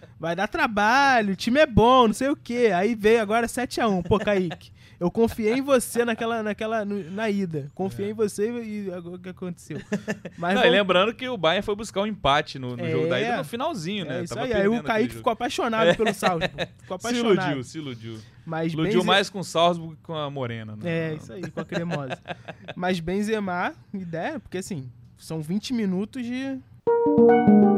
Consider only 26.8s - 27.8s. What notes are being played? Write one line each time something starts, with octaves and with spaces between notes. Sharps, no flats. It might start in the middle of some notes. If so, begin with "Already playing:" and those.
A#4
D4
A#3
F#5
G#3
G4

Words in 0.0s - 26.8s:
vai dar trabalho, o time é bom, não sei o quê. Aí veio agora 7x1. Pô, Kaique, eu confiei em você naquela, naquela, na ida. Confiei em você e agora o que aconteceu? Mas Não, vamos- lembrando que o Bayern foi buscar um empate no, no É. jogo da ida no finalzinho, né? é isso aí. Aí o Kaique ficou apaixonado pelo Salzburg. Ficou Se apaixonado. iludiu, se iludiu. Mas Iludiu Benze- mais com o Salzburg que com a Morena. Né? É, isso aí, com a cremosa. Mas Benzema, ideia, porque assim, são 20 minutos de,